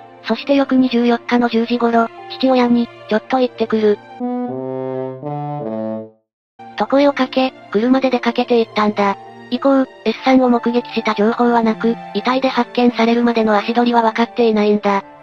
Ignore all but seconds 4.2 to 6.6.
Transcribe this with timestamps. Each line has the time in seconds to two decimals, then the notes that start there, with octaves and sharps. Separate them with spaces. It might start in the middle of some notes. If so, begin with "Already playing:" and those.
Already playing: B3
4.49 C3
5.23 D3
5.61 A2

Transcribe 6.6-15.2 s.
と声をかけ、車で出かけて行ったんだ。以降、S さんを目撃した情報はなく、遺体で発見されるまでの足取りは分かっていないんだ。